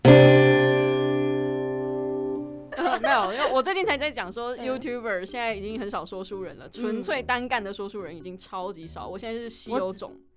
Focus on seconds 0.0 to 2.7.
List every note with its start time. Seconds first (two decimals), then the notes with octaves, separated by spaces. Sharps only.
0.05 C3 D4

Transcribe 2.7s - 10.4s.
没有，因为我最近才在讲说，YouTuber 现在已经很少说书人了，纯粹单干的说书人已经超级少。我现在是稀有种，